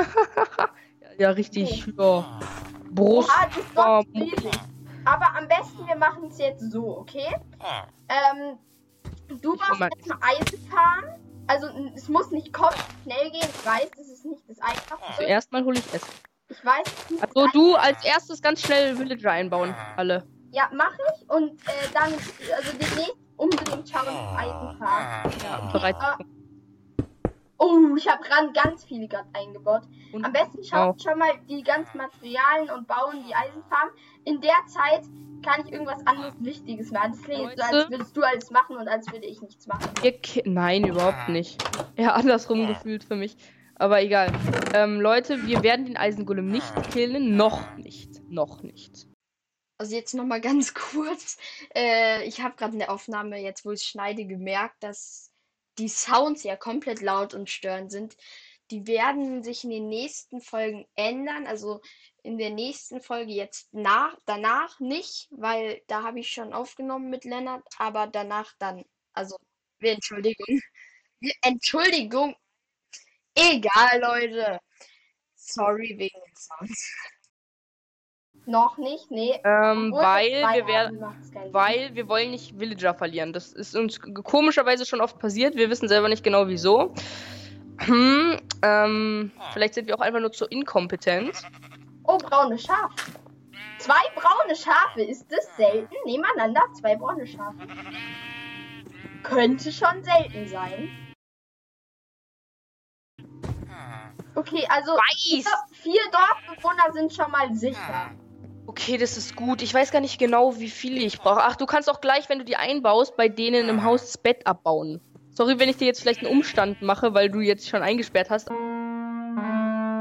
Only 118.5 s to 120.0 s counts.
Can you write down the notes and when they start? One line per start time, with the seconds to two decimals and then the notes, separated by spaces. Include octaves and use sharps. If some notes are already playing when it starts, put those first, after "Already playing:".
Already playing: A#3
119.37 G#3
119.44 A3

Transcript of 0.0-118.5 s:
ja, richtig. Ja. Brust. Ist riesig. Aber am besten, wir machen es jetzt so, okay? Ähm, du machst jetzt mal Eisenfarm. Also, es muss nicht komplett schnell gehen. Ich weiß, das ist nicht das Einfachste. Zuerst mal hole ich es. Ich weiß. Also, du als erstes ganz schnell Villager einbauen. Alle. Ja, mach ich. Und äh, dann, also demnächst unbedingt schauen auf Eisenfarm. Ja, bereit. Okay, Oh, ich habe ran ganz viele gerade eingebaut. Und Am besten schaut schon mal die ganzen Materialien und bauen die Eisenfarm. In der Zeit kann ich irgendwas anderes Wichtiges machen. Das klingt so, als würdest du alles machen und als würde ich nichts machen. Nein, überhaupt nicht. Ja, andersrum gefühlt für mich. Aber egal. Ähm, Leute, wir werden den Eisengolem nicht killen. Noch nicht. Noch nicht. Also jetzt noch mal ganz kurz. Äh, ich habe gerade in der Aufnahme, jetzt wo ich schneide, gemerkt, dass die Sounds ja komplett laut und störend sind. Die werden sich in den nächsten Folgen ändern. Also in der nächsten Folge jetzt nach, danach nicht, weil da habe ich schon aufgenommen mit Lennart, aber danach dann. Also, Entschuldigung. Entschuldigung. Egal, Leute. Sorry wegen den Sounds. Noch nicht, nee. Ähm, weil wir werden, weil wir wollen nicht Villager verlieren. Das ist uns komischerweise schon oft passiert. Wir wissen selber nicht genau wieso. Hm, ähm, vielleicht sind wir auch einfach nur zu inkompetent. Oh, braune Schafe. Zwei braune Schafe, ist das selten? Nebeneinander zwei braune Schafe. Könnte schon selten sein. Okay, also Weiß. vier Dorfbewohner sind schon mal sicher. Okay, das ist gut. Ich weiß gar nicht genau, wie viele ich brauche. Ach, du kannst auch gleich, wenn du die einbaust, bei denen im Haus das Bett abbauen. Sorry, wenn ich dir jetzt vielleicht einen Umstand mache, weil du jetzt schon eingesperrt hast,